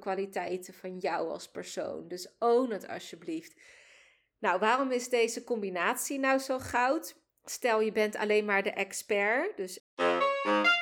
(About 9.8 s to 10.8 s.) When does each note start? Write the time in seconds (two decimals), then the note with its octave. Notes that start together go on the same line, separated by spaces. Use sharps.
9.99 F2
10.20 C#5
10.45 G#2
10.64 F5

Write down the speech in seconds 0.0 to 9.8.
kwaliteiten van jou als persoon. Dus own het alsjeblieft. Nou, waarom is deze combinatie nou zo goud? Stel je bent alleen maar de expert, dus